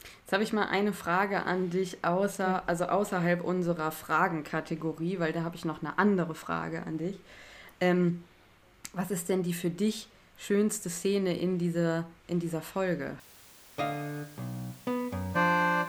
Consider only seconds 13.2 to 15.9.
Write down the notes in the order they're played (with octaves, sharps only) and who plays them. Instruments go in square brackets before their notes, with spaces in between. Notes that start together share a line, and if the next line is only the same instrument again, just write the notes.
[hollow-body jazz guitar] D3 D#5 F5
B1
B3
F#2
[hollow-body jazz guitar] F3 [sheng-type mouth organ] D4 C5 D5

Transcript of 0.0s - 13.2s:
Jetzt habe ich mal eine Frage an dich, außer, also außerhalb unserer Fragenkategorie, weil da habe ich noch eine andere Frage an dich. Ähm, was ist denn die für dich schönste Szene in dieser, in dieser Folge?